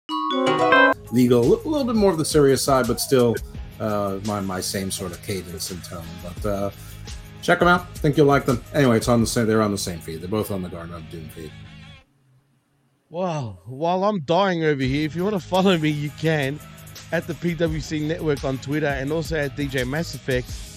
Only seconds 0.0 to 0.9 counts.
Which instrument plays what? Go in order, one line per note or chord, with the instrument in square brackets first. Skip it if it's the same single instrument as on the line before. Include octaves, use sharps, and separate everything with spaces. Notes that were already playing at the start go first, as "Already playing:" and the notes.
[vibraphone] D#4 B5 C#6
[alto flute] C4 [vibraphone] F#4 C#5
[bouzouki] D#3 F#4 G#5 [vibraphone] D#4 C#6
[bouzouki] B4 E5 [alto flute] F#5
[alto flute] C#4 [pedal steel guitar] C5 [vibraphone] D#5 B5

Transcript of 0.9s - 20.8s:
legal, a little bit more of the serious side, but still uh, my my same sort of cadence and tone. But uh, check them out. think you'll like them. Anyway, it's on the same. They're on the same feed. They're both on the Garden of Doom feed. Wow. While I'm dying over here, if you want to follow me, you can at the PWC Network on Twitter and also at DJ Mass Effect.